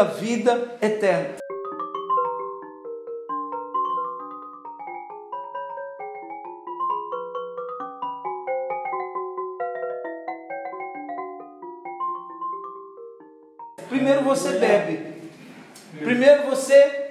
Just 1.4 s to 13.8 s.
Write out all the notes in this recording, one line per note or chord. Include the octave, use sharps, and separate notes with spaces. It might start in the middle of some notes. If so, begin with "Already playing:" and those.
Already playing: C#5
G4
D#6
D#4
D6
G4 C#6
C6
B4
A#5
G4
D#4
A#4
A#4
D4 C6
B4 A#5
F#4 C6
C#6
C6
B4
D6
D4 D#6
D#6
A4 D#6
D6
A4 A#5
G#5
F4 G5
G#5
G#4 A5
C#5 B5
A#5
C#5 B5
A#5
C#5
G#4 G5
G5
E4
G#5
F4 A5
F4 B5
C6
G#4 B5
B4 C#6
B4 C#6
B4 D6
D#6
C#4 D6
C#4 B5
F#4 G#5
C5 G5
A4 G#5
G5
F#4
F#5
F#4
F#4
B4 F5
E5
B4
D#5
E4 E5
E4 F#5
C#5 G5
F#5
F#4
G5
D4 G5
F5
F#4 F#5
A4
F4
F4 G5
C6
F4
C#6
E4
C6
G4
D6
G4
A#4
D#4
D#4
A#5